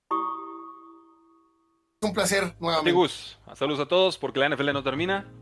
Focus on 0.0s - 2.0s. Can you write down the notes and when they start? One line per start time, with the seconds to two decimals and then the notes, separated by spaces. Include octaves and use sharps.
0.11 E4 G4 C#6 D#6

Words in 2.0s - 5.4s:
Un placer nuevamente. Saludos a todos, porque la NFL no termina